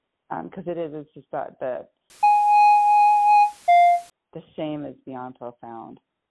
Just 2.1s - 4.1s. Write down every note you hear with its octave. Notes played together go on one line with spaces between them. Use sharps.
G#5
F5